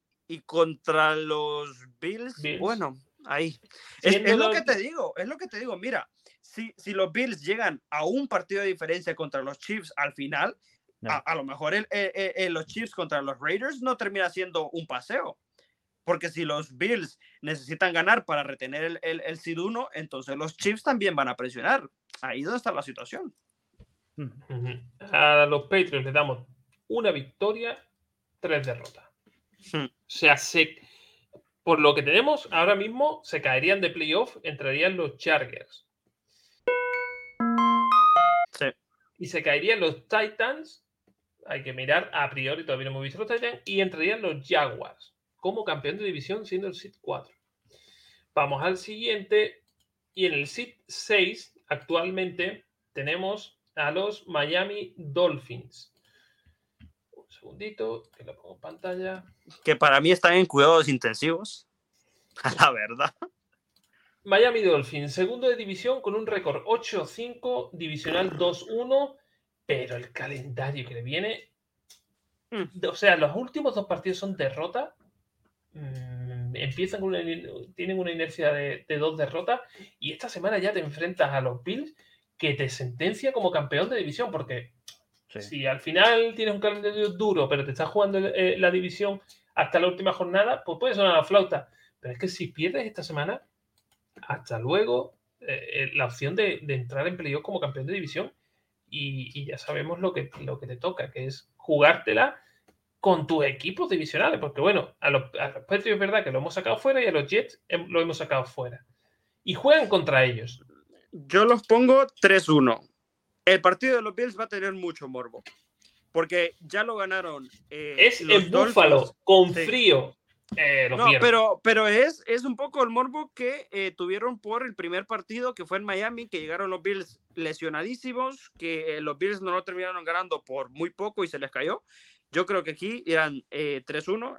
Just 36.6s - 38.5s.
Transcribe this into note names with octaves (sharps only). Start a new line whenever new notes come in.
B4
C#7
A#3
C6
D#6
F5